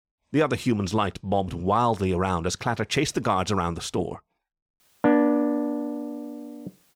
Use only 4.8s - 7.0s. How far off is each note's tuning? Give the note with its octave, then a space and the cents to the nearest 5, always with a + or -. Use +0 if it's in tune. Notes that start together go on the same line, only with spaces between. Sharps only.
B3 -45 D4 +0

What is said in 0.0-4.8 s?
The other human's light bobbed wildly around as Clatter chased the guards around the store.